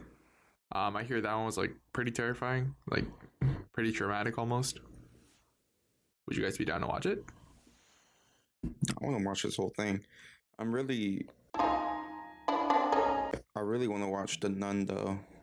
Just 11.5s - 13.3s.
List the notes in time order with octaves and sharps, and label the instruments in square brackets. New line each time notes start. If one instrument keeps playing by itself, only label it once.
[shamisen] E4 [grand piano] A5
[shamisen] D#4 F4 [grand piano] G#5 A#5
[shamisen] D4 E4
C4 D4
[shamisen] C#4 D#4 [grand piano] G#5 A#5
[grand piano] G#5 A#5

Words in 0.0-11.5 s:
Um, I hear that one was like pretty terrifying, like pretty traumatic almost. Would you guys be down to watch it? I want to watch this whole thing. I'm really,